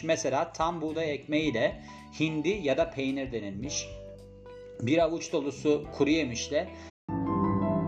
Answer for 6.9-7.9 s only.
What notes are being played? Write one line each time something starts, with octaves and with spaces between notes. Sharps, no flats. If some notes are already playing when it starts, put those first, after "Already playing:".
A1 A5
G2 E3 C6
A1 B5
G2 E3 E5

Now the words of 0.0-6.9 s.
Mesela tam buğday ekmeğiyle hindi ya da peynir denilmiş. Bir avuç dolusu kuru yemişle